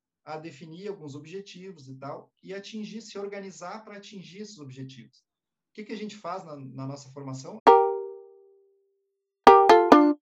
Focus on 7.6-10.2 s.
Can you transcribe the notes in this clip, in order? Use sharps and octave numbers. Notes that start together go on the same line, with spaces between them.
G4 A#4
G4 A#4
F4 A4
D4 F4